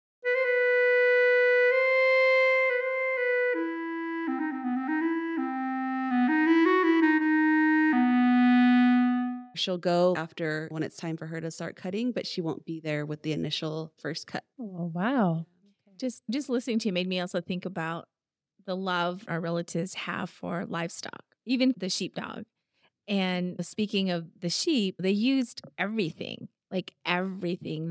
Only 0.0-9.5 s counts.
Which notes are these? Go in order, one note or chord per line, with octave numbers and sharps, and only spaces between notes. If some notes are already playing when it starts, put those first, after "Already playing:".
B4
C5
B4
C5
B4
C5
B4
E4
C4
D#4
C4
B3
C4
D#4
E4
C4
B3
D#4
E4
F#4
E4
D#4
D#4
B3